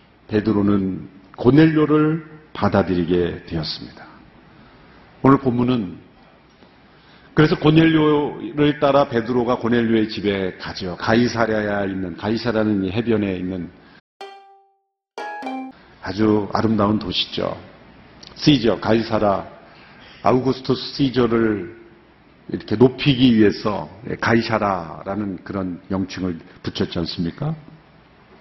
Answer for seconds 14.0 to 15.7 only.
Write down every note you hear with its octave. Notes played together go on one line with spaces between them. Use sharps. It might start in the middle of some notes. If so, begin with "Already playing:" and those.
G4
E4 A#4 G#5
E3 C4 G5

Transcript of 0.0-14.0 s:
베드로는 고넬료를 받아들이게 되었습니다. 오늘 본문은 그래서 고넬료를 따라 베드로가 고넬료의 집에 가죠. 가이사랴에 있는 가이사라는 이 해변에 있는